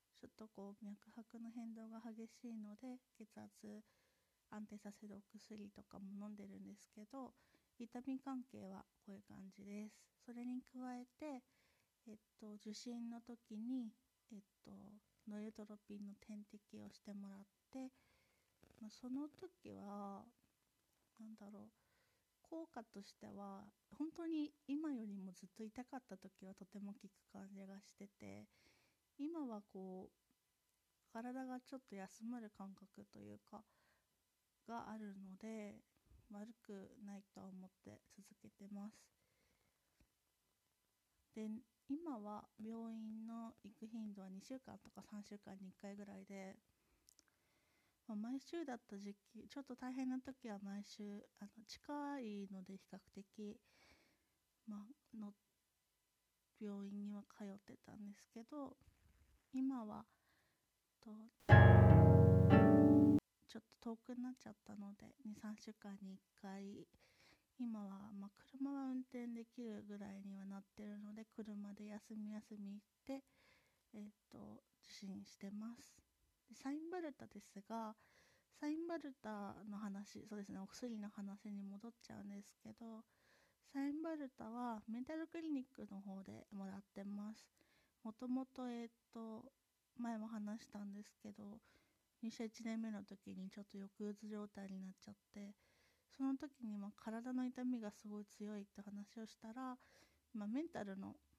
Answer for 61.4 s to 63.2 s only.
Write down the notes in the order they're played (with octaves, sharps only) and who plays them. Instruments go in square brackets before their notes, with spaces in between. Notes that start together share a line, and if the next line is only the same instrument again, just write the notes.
[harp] C#2 F#2 A#2 A4 A#4 G#6
D#3
G3 A3 C#4 D4 A4